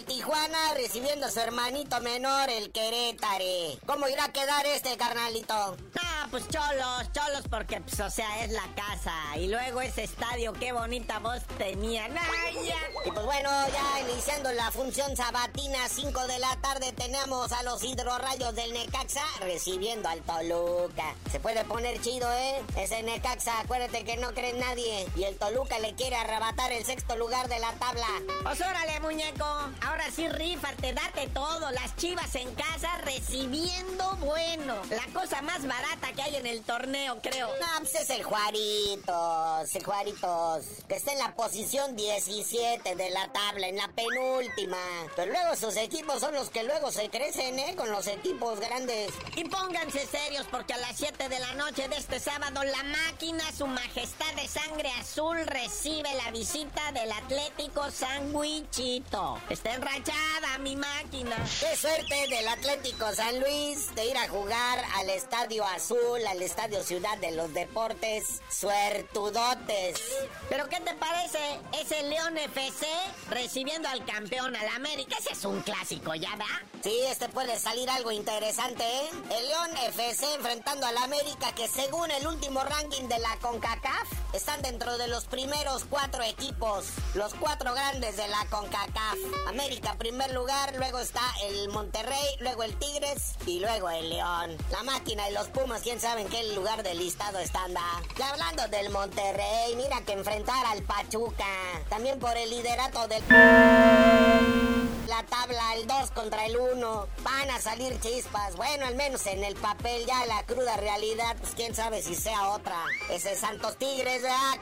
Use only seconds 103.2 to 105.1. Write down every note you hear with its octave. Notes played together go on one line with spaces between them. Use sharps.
A#3 B3 A#4 C5 E5 A6